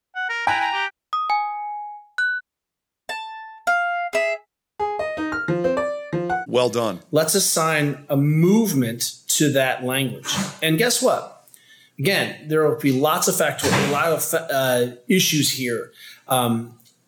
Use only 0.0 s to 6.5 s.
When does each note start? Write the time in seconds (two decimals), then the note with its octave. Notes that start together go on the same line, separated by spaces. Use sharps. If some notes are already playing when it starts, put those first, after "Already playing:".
0.16 F#5
0.29 A#4
0.47 E4 G5 G#5 A#5 F#6
0.61 A#5
0.73 G4
1.13 D#6
1.30 G#5
2.18 F#6
3.09 A5
3.67 F5
4.13 G#4 E5
4.80 G#4
4.99 D#5
5.17 D#4
5.32 F6
5.48 F3
5.64 C4
5.77 D5
6.13 F3
6.30 F#5